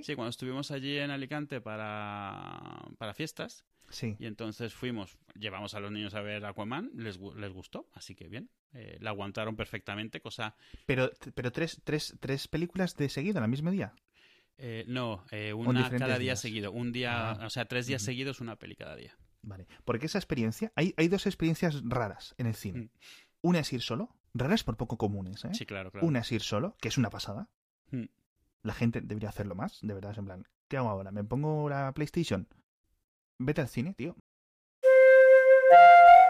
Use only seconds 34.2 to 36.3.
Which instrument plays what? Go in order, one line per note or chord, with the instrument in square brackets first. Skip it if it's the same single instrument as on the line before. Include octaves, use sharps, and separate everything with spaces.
[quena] C5
[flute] F5
[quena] F#5